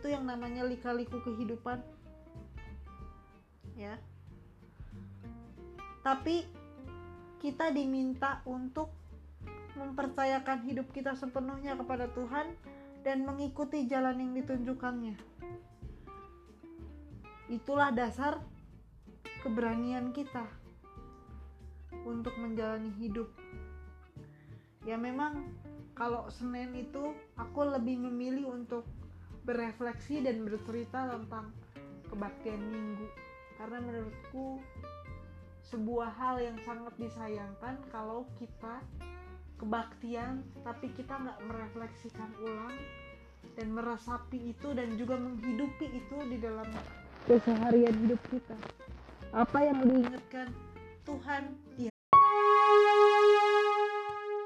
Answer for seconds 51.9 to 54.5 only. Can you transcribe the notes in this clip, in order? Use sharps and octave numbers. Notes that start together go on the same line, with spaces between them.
G#4 C#6